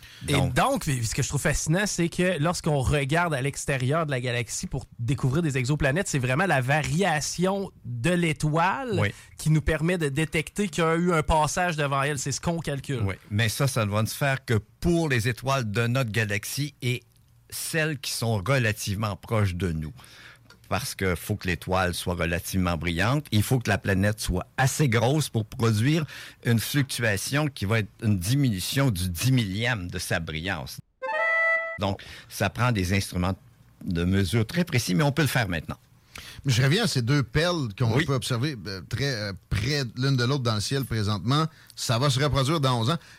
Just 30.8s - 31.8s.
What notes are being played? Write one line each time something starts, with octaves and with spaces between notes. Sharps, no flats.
C5
A5
D#5
E5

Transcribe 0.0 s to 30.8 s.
Et donc, ce que je trouve fascinant, c'est que lorsqu'on regarde à l'extérieur de la galaxie pour découvrir des exoplanètes, c'est vraiment la variation de l'étoile qui nous permet de détecter qu'il y a eu un passage devant elle. C'est ce qu'on calcule. Oui, mais ça, ça ne va se faire que pour les étoiles de notre galaxie et celles qui sont relativement proches de nous parce qu'il faut que l'étoile soit relativement brillante. Il faut que la planète soit assez grosse pour produire une fluctuation qui va être une diminution du dix millième de sa brillance.